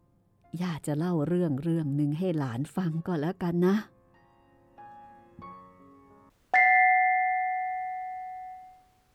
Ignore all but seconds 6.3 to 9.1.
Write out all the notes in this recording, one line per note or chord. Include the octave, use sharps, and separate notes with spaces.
F#5 A6 B6 C7